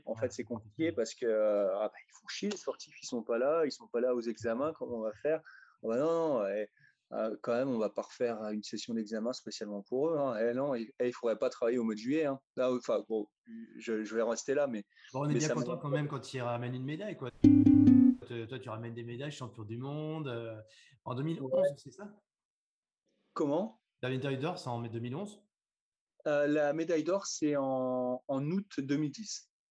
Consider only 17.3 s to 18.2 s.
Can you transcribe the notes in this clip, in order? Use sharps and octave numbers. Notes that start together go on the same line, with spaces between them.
G#2 C4 D4
C4 D4
G#2
B3 C#4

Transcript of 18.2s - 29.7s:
Toi, tu ramènes des médailles, champion du monde euh, en 2011, c'est ça? Comment? La médaille d'or, c'est en 2011 euh, La médaille d'or, c'est en, août 2010.